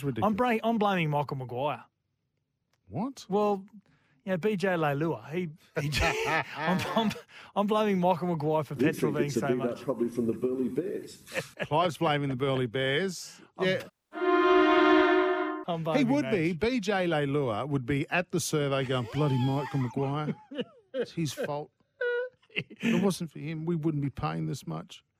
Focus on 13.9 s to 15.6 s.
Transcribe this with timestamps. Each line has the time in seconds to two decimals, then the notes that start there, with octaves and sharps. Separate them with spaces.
14.15 D#4 F4 F#4